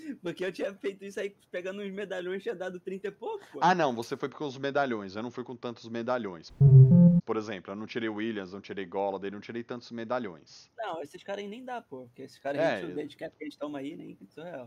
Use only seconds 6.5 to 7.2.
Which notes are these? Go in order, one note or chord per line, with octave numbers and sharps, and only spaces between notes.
C#3
C3
F3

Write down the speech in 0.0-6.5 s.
porque eu tinha feito isso aí pegando uns medalhões, tinha dado 30 e pouco, pô. Ah, não, você foi com os medalhões. Eu não fui com tantos medalhões.